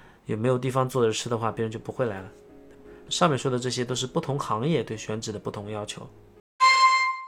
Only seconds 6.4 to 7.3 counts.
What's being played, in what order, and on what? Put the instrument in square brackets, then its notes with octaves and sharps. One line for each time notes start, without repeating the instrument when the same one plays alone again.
[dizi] C6